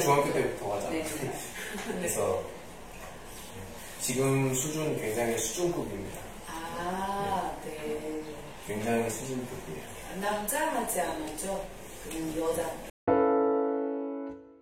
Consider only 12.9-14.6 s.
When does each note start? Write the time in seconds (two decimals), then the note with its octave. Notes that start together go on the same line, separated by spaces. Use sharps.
13.07 C#4 E4 A4 B4 F5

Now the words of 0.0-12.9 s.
중학교 때부터 하잖아요. 네. 네. 그래서 지금 수준 굉장히 수준급입니다. 아, 네. 굉장히 수준급이에요. 남자 하지 않았죠? 그냥 여자.